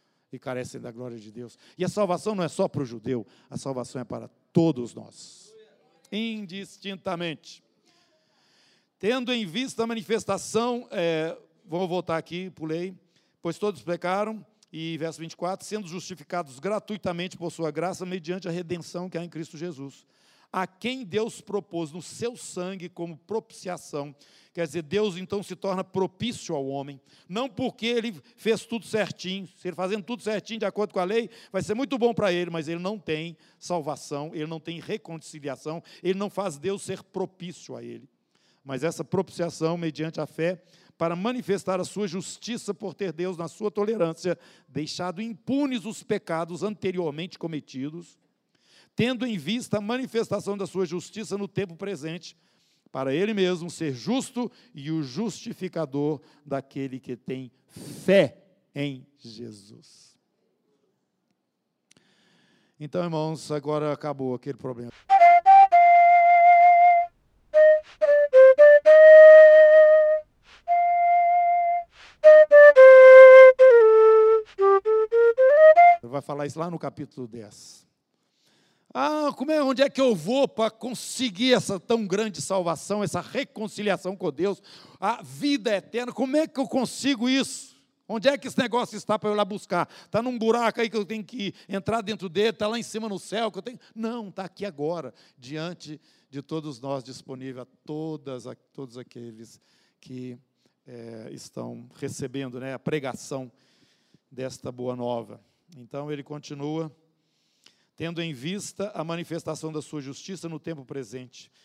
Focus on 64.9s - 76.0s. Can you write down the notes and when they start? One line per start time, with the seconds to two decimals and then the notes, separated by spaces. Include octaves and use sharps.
65.10 G5
65.20 F5
65.46 G5
65.72 F5
67.54 D#5
68.02 D#5
68.07 D5
68.33 C5
68.58 D5
68.86 D#5
70.68 F5
72.24 D#5
72.51 D5
72.76 C5
73.59 C5
73.71 A#4
73.81 A4
74.59 G4
74.85 A4
75.12 A#4
75.38 C5
75.50 D5
75.57 D#5
75.76 F5